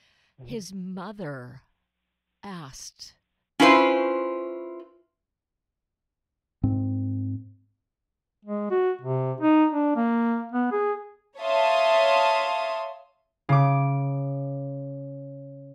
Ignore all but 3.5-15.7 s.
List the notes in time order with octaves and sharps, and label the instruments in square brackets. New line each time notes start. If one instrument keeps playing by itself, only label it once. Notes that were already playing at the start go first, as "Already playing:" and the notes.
[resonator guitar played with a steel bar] C#4 E4 F4 B4 C5
[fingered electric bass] G#2 C4
[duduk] G#3
F#4
C3
D#4
D4
A#3
B3
G#4
[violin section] C#5 E5 F5 A5 C6 D#6
[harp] C#3 D6